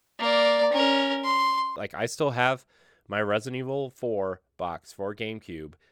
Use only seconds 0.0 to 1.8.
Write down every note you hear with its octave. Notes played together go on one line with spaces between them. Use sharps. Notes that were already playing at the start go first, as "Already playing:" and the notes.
A#3 D5
C#4 A#4
C6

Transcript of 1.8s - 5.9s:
Like I still have my Resident Evil Four box for GameCube